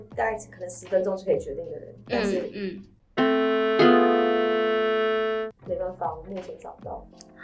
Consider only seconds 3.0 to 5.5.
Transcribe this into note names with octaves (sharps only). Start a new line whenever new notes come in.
A3 C4
B3 F4 G#4